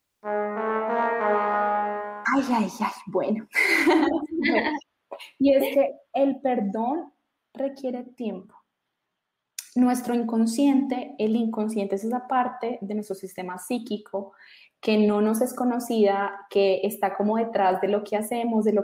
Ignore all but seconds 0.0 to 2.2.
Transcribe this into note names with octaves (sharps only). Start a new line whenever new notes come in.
G#3
A3
A#3
G#3